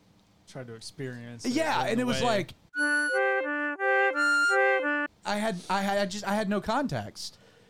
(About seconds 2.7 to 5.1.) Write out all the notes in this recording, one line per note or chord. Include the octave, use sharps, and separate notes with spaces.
D4 F#6
G4 C5
D4
G4 C5
D4 F6
G4 C5
D4